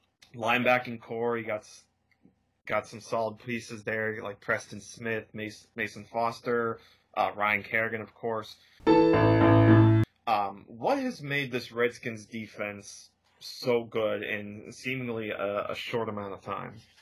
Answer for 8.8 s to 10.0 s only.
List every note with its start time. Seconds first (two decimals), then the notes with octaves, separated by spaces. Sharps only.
8.87 E3 A4 A5
9.13 A1
9.41 A1
9.68 A2